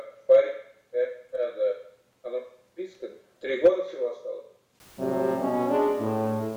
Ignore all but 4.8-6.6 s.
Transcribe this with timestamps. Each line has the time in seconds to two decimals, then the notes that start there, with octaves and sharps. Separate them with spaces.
4.98 A2 C3 F#3 G3
5.39 B2 C#4
5.69 G#3 D4
6.00 A2